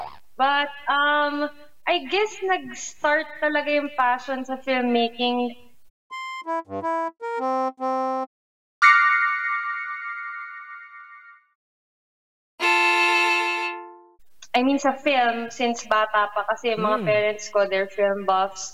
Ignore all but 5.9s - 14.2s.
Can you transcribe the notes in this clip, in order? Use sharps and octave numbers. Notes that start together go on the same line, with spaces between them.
C6
E4
G2
E4
A#4
C4
C4
D6 F6 F#6 A#6 C7 C#7
F4 A4